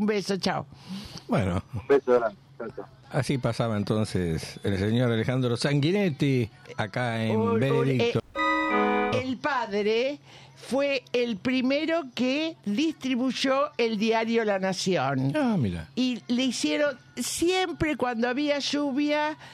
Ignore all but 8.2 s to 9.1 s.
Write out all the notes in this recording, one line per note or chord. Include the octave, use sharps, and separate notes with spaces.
D#4 C#5 B5 D#6 B6
G#3 B3 D7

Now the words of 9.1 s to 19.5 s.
eh, el padre fue el primero que distribuyó el diario La Nación. Ah, mira. y le hicieron siempre cuando había lluvia